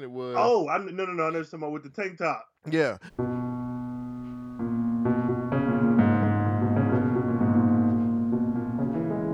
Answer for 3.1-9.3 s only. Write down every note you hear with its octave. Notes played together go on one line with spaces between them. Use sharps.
B2
A#2
B2
B2
C#3
A#2
A#2
G#2
G#2
A#2
B2
C#3
A#2
B2
B2
A#2
G#2
A#2
B2
A#2
C#3
E3
G#3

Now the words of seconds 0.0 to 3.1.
it was. Oh, I no no no. I know about with the tank top. Yeah.